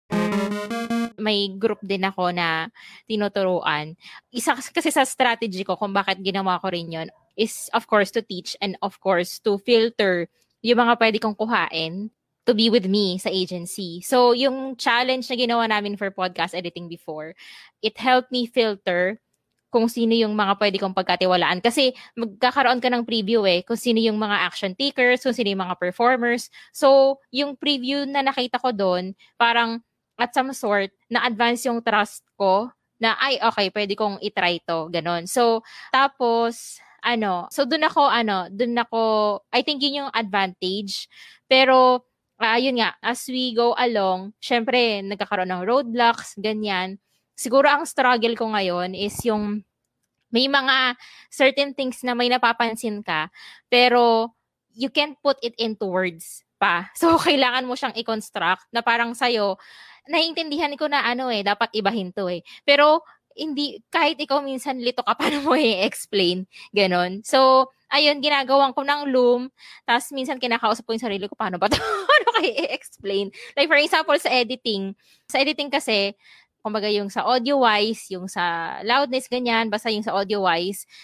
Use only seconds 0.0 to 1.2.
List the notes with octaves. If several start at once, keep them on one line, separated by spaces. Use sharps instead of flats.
F3 G#3
G3
G#3
A#3
A#3